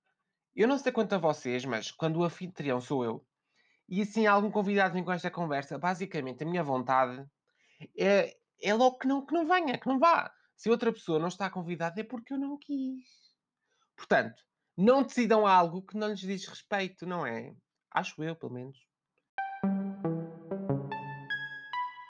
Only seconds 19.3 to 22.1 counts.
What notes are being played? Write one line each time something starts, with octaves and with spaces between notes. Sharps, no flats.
G5
G3
E3
G3
C#3
A5
G#6
B5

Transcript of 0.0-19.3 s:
Eu não sei quanto a vocês, mas quando o anfitrião sou eu, e assim algum convidado vem com esta conversa, basicamente a minha vontade é, é logo que não, que não venha, que não vá. Se outra pessoa não está convidada é porque eu não quis. Portanto, não decidam algo que não lhes diz respeito, não é? Acho eu, pelo menos.